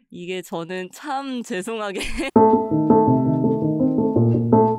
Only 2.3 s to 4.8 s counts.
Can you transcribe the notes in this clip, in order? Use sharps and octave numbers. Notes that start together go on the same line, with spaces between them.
A3
A3
D#3
A3
C3
D#3
A3
D#3
C4
A3
A#2
A#2
A3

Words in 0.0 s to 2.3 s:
이게 저는 참 죄송하게